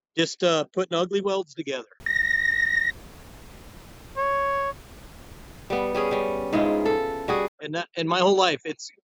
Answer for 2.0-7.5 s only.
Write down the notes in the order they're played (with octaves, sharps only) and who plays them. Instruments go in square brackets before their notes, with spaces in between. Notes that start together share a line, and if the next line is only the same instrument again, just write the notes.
[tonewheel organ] A#6
[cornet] C#5
[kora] G3 B3
G3 C#4 G#4
G3 C#4
G#2 G#3 E4 F4
A4
G3 F#4 G#4